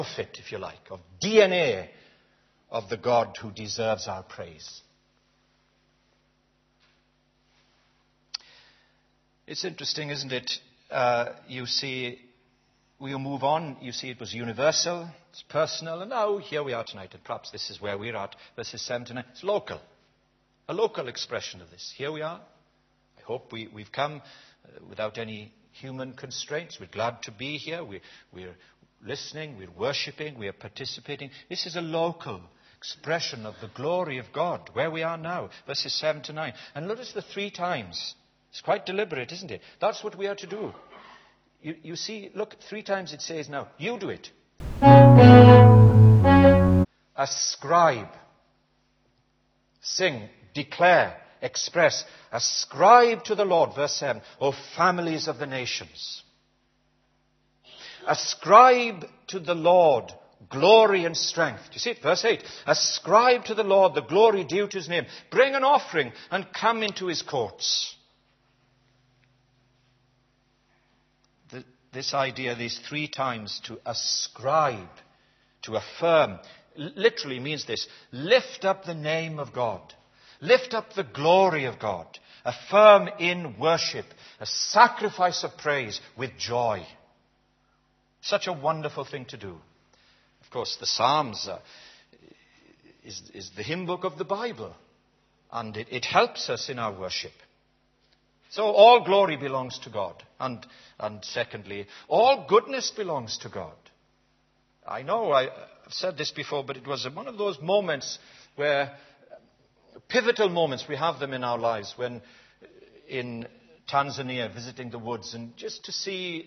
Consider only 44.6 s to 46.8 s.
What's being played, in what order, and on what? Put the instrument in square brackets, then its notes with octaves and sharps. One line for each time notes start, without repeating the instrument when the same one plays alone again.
[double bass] B2 [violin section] C#4
[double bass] A2 [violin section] B3
[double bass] A2
[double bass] F#2 [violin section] C#4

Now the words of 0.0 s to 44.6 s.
fit, if you like, of DNA of the God who deserves our praise. It's interesting, isn't it? Uh, you see, we move on. You see, it was universal, it's personal, and now here we are tonight, and perhaps this is where we're at. Verses 7 to 9. It's local. A local expression of this. Here we are. I hope we, have come uh, without any human constraints. We're glad to be here. We, we're listening, we're worshipping, we're participating. This is a local expression of the glory of God, where we are now, verses 7 to 9. And notice the three times. It's quite deliberate, isn't it? That's what we are to do. You, you see, look, three times it says now, you do it.